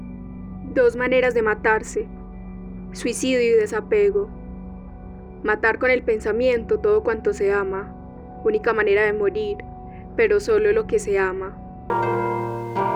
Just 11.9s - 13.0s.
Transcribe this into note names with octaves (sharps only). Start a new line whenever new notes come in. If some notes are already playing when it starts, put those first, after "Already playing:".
Already playing: A#2 G3 A#3 A#4
C5
C3 G3 A#3